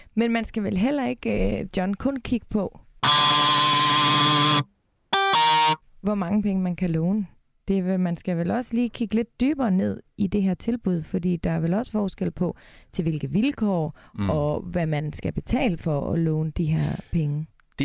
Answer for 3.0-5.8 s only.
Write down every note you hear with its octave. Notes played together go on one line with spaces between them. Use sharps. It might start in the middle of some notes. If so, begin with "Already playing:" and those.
C2 D3
G4
D#3 A#4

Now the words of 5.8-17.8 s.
hvor mange penge man kan låne. Det er, man skal vel også lige kigge lidt dybere ned i det her tilbud, fordi der er vel også forskel på, til hvilke vilkår, mm. og hvad man skal betale for at låne de her penge.